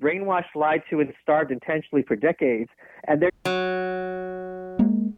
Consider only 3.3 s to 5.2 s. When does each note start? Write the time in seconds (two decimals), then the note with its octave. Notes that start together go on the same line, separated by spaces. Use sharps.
3.45 F#3
4.79 G#3 A#3